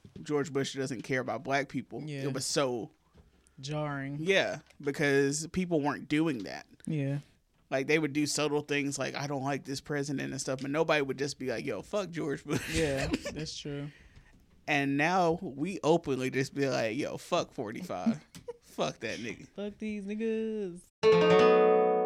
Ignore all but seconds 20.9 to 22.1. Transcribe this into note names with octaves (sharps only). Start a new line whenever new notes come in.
A3
F3
D#4
F#3
B3